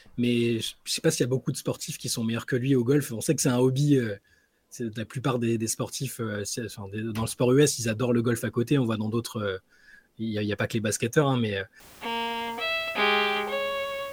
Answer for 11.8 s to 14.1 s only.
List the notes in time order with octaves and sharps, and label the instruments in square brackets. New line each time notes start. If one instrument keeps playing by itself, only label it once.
[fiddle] A#3
E5
G#3 G4
C#5